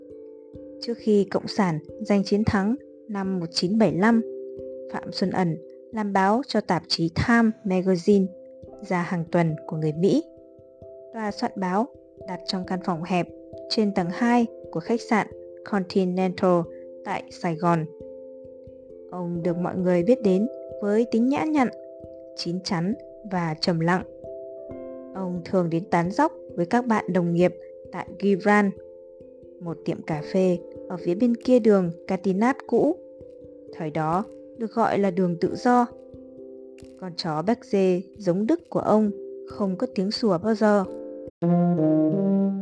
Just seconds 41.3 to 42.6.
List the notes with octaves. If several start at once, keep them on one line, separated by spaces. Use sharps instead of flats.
F3
D#3
G3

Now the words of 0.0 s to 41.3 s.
Trước khi Cộng sản giành chiến thắng năm 1975, Phạm Xuân Ẩn làm báo cho tạp chí Time Magazine ra hàng tuần của người Mỹ. Tòa soạn báo đặt trong căn phòng hẹp trên tầng 2 của khách sạn Continental tại Sài Gòn. Ông được mọi người biết đến với tính nhã nhặn, chín chắn và trầm lặng. Ông thường đến tán dóc với các bạn đồng nghiệp tại Gibran, một tiệm cà phê ở phía bên kia đường Catinat cũ. Thời đó được gọi là đường tự do. Con chó Béc Dê giống Đức của ông không có tiếng sủa bao giờ.